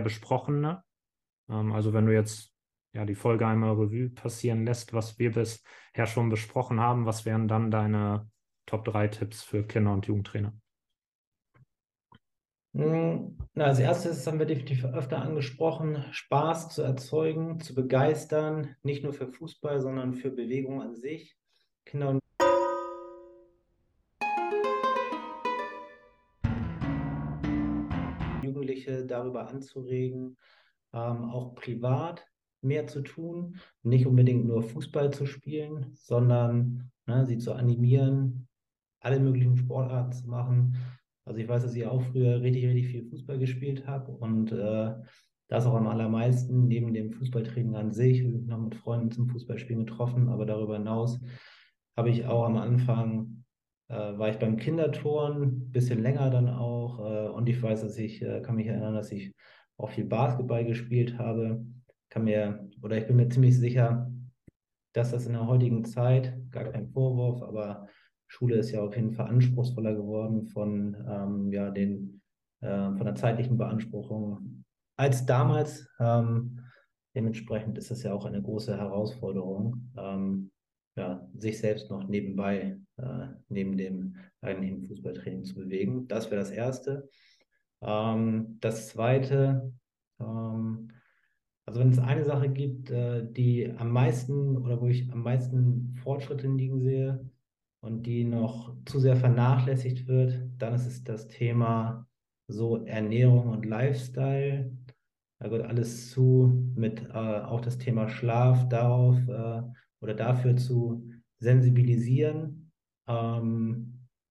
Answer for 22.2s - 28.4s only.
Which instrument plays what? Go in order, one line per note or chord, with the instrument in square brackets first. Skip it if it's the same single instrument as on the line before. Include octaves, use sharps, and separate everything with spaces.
[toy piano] F4 C5 C#5 B5 D#6
[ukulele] G#5
F4
G#4
C5
C5
B4
D#4
B4
D5
[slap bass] D2 G#2 A#3
E3
A1 D2 C3 C#4
B1 E3 A3 D4
A1 E2 C3 C4
A#1 D#2 A2 F3